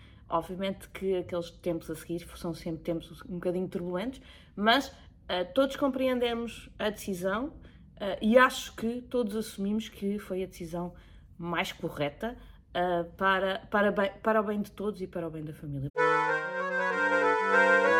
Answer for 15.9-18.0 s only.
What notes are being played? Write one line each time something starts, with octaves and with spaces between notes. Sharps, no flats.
D#3 A4 B4
A#4 C5
F#3
C#5
C5
B4 C#5
G2 A#4 C5
C5
A4 B4
G2
A#4 C5
A2 B4 C#5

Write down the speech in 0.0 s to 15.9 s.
Obviamente que aqueles tempos a seguir são sempre tempos um bocadinho turbulentos, mas uh, todos compreendemos a decisão uh, e acho que todos assumimos que foi a decisão mais correta uh, para, para, bem, para o bem de todos e para o bem da família.